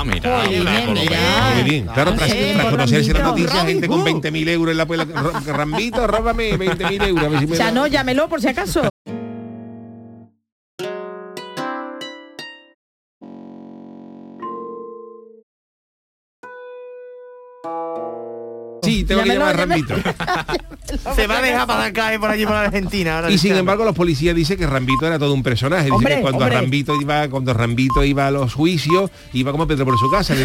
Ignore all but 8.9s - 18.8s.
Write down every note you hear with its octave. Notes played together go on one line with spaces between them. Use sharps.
F#2 A2 F#3 G#3 A#3
F#3 G#3
B4
C4 D4 E4
B5
A#5
F#1
A3 F4 A#4 C6
B4
E3
A#2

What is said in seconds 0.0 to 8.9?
Ah, mira. Bien. Claro, tras, conocerse la noticia, gente con Rambito. 20.000 euros en la. Rambito, róbame 20.000 euros. a ver si me Ya da- no, llámelo por si acaso.